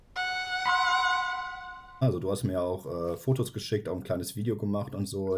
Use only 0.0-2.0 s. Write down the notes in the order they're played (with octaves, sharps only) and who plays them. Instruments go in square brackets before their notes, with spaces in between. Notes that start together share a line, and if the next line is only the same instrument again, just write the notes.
[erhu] F#5
[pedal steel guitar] B5 C6 E6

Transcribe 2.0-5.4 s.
Also du hast mir auch äh, Fotos geschickt, auch ein kleines Video gemacht und so.